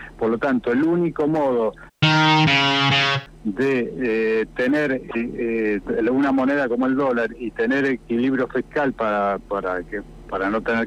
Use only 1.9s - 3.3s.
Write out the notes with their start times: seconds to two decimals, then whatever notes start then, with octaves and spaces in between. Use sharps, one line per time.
2.03 D#3
2.47 C#3
2.91 C#3